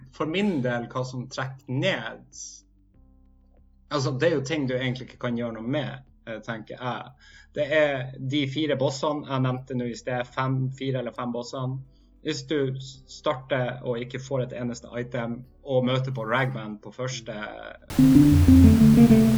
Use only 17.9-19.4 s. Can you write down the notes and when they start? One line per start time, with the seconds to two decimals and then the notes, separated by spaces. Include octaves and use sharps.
17.99 D3 C4
18.15 D3 D4
18.31 F2
18.48 F2 C4
18.64 D3 A3
18.80 D3 A3
18.97 C3 A#3
19.10 C3 A3